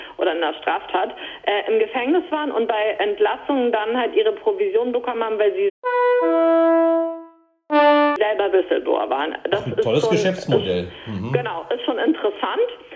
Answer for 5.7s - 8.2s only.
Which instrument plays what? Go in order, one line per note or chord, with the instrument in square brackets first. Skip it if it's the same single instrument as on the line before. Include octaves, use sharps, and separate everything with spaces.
[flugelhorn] B4
E4
D4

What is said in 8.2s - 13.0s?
selber Whistleblower waren. Das Ein tolles schon, Geschäftsmodell. Mhm. Genau, ist schon interessant.